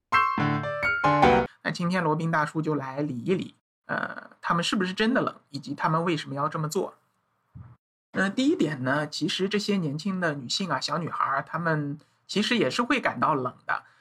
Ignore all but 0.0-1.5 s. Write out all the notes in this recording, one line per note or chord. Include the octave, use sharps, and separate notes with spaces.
C6 C#6 E6 G6 C7 E7
A2 D3
D5
F6 C#7
D3 D4 G#5 C6
C2 F#3 A#3 B4 F#5 G5